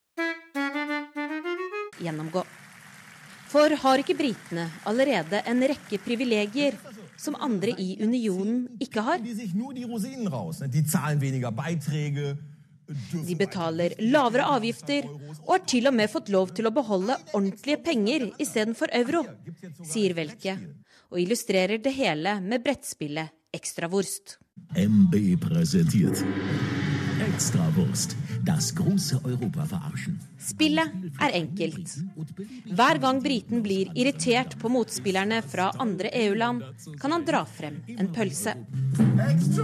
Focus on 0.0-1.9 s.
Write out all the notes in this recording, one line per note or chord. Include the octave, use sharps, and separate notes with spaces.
E4
C#4
D4
D4
D4
D#4
F4
F#4
G#4